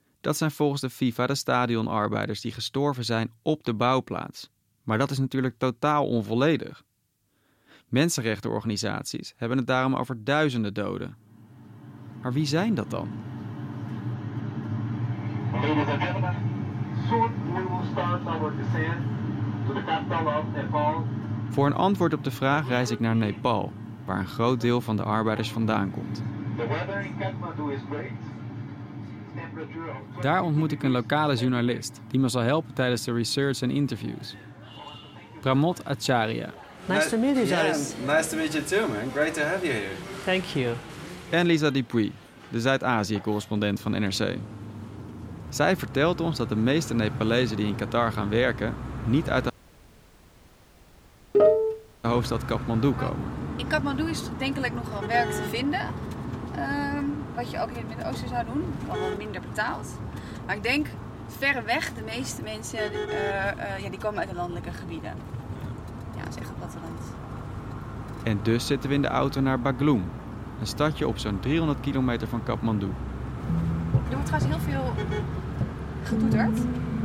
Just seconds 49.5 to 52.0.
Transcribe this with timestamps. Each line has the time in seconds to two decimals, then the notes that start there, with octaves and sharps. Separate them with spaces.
51.35 G#4
51.40 D#5
51.45 A4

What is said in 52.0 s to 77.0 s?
hoofdstad Kathmandu komen. In Kathmandu is denkelijk nog wel werk te vinden. Ehm, wat je ook in het Midden-Oosten zou doen. Wel wat minder betaald. Maar ik denk verreweg de meeste mensen eh, eh, ja, die komen uit de landelijke gebieden. Ja, zeg het platteland. En dus zitten we in de auto naar Baglum, een stadje op zo'n 300 kilometer van Kathmandu. Er wordt trouwens heel veel getoeterd.